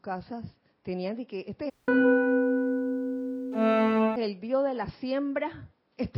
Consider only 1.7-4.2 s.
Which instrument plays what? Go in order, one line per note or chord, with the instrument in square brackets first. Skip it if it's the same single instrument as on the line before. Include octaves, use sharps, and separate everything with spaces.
[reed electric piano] C4 B4 F#6
[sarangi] A3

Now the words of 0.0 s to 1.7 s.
casas tenían de que este